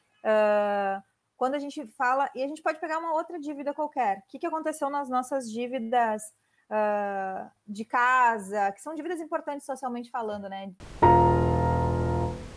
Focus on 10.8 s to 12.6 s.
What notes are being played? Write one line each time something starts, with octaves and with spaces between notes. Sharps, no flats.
E1 F4 A#5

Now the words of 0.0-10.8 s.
uh, quando a gente fala, e a gente pode pegar uma outra dívida qualquer. O que, que aconteceu nas nossas dívidas uh, de casa, que são dívidas importantes socialmente falando, né?